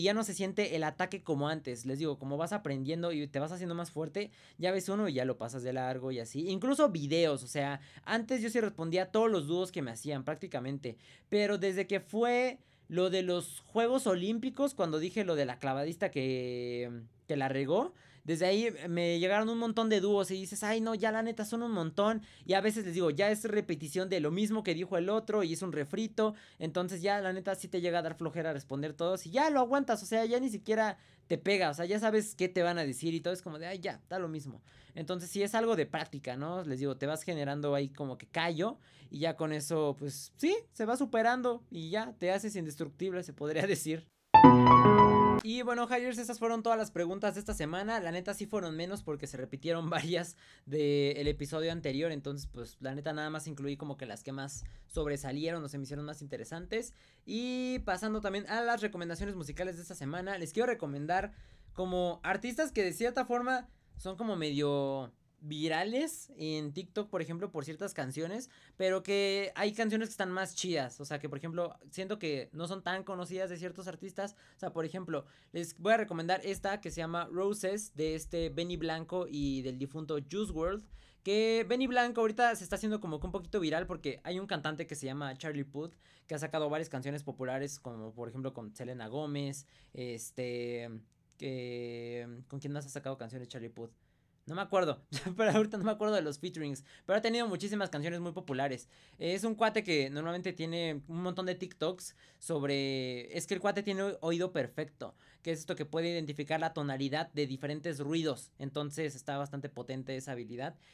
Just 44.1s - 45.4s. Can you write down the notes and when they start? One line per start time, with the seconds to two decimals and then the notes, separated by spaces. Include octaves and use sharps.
44.34 A5
44.44 B2 B5
44.67 B5
44.71 C#6
44.85 G#3
44.98 B5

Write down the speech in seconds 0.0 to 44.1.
ya no se siente el ataque como antes. Les digo, como vas aprendiendo y te vas haciendo más fuerte, ya ves uno y ya lo pasas de largo y así. Incluso videos, o sea, antes yo sí respondía a todos los dúos que me hacían prácticamente, pero desde que fue lo de los Juegos Olímpicos, cuando dije lo de la clavadista que, que la regó, desde ahí me llegaron un montón de dúos y dices, ay no, ya la neta son un montón. Y a veces les digo, ya es repetición de lo mismo que dijo el otro y es un refrito. Entonces ya la neta sí te llega a dar flojera responder todos y ya lo aguantas. O sea, ya ni siquiera te pega, o sea, ya sabes qué te van a decir y todo es como de, ay, ya, da lo mismo. Entonces, sí es algo de práctica, ¿no? Les digo, te vas generando ahí como que callo y ya con eso, pues sí, se va superando y ya te haces indestructible, se podría decir.